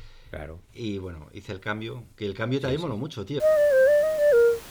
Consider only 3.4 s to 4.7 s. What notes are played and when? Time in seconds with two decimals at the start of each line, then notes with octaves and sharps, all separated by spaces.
3.41 D#5
3.57 D5
3.72 C5
3.87 D5
4.03 D#5
4.18 D5
4.33 A#4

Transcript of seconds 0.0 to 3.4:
Claro. y bueno, hice el cambio. Que el cambio también moló mucho, tío.